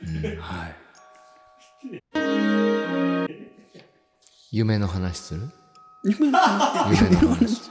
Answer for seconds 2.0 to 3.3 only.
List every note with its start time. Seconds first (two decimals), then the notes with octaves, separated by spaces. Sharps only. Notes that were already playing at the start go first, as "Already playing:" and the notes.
2.15 G#3 C#4 D#4 A#4
2.87 F3 C#4 A#4 D#5